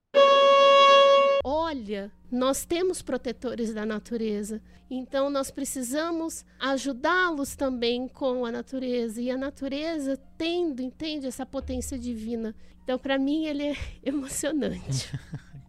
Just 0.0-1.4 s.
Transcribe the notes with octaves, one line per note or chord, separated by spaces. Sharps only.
C#5